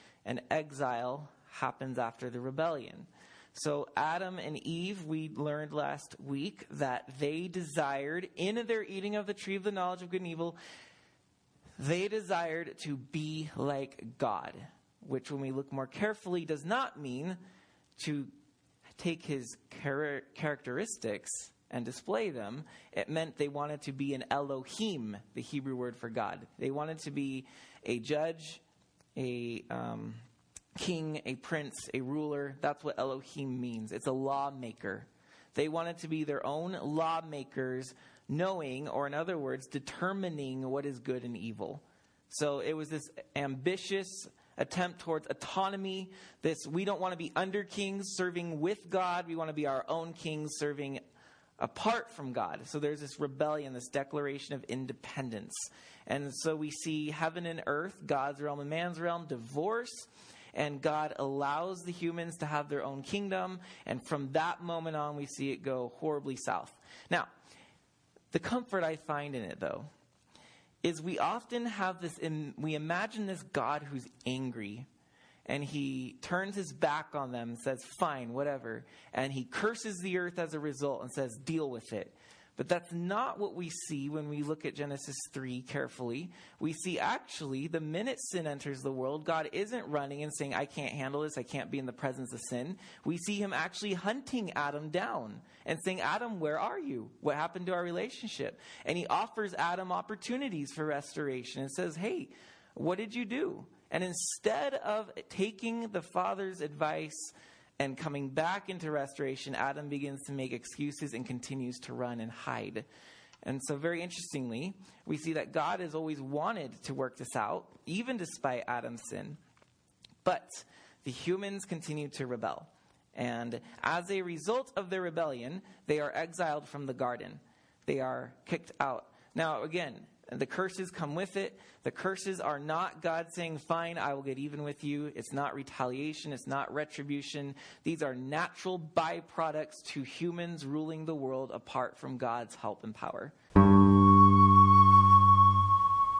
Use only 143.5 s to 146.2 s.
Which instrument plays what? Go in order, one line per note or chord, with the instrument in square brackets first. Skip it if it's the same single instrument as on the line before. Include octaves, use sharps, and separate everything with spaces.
[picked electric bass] G2 [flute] C#6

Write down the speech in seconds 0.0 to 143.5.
and exile happens after the rebellion. So, Adam and Eve, we learned last week that they desired, in their eating of the tree of the knowledge of good and evil, they desired to be like God, which, when we look more carefully, does not mean to take his char- characteristics and display them. It meant they wanted to be an Elohim, the Hebrew word for God. They wanted to be a judge, a um, king, a prince, a ruler. That's what Elohim means. It's a lawmaker. They wanted to be their own lawmakers knowing, or in other words, determining what is good and evil. So it was this ambitious attempt towards autonomy. This, we don't want to be under kings serving with God. We want to be our own kings serving apart from God. So there's this rebellion, this declaration of independence. And so we see heaven and earth, God's realm and man's realm, divorce. And God allows the humans to have their own kingdom. And from that moment on, we see it go horribly south. Now, the comfort I find in it, though, is we often have this, we imagine this God who's angry and he turns his back on them and says, fine, whatever. And he curses the earth as a result and says, deal with it. But that's not what we see when we look at Genesis 3 carefully. We see actually the minute sin enters the world, God isn't running and saying, I can't handle this, I can't be in the presence of sin. We see him actually hunting Adam down and saying, Adam, where are you? What happened to our relationship? And he offers Adam opportunities for restoration and says, Hey, what did you do? And instead of taking the father's advice, and coming back into restoration, Adam begins to make excuses and continues to run and hide. And so, very interestingly, we see that God has always wanted to work this out, even despite Adam's sin. But the humans continue to rebel. And as a result of their rebellion, they are exiled from the garden. They are kicked out. Now, again, the curses come with it. The curses are not God saying, Fine, I will get even with you. It's not retaliation. It's not retribution. These are natural byproducts to humans ruling the world apart from God's help and power.